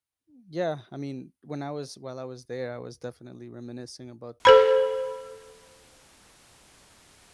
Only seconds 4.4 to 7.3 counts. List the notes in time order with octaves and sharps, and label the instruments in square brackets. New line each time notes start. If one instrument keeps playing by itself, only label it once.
[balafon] A4 C5 B5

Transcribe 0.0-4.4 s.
yeah, I mean, when I was while I was there, I was definitely reminiscing about